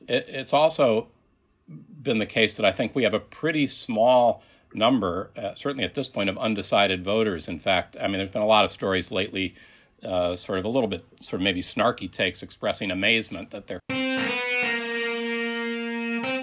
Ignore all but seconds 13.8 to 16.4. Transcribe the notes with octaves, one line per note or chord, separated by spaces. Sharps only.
C4
A#3
B3
A#3
C4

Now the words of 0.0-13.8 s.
It, it's also been the case that I think we have a pretty small number, uh, certainly at this point, of undecided voters. In fact, I mean, there's been a lot of stories lately, uh, sort of a little bit, sort of maybe snarky takes expressing amazement that there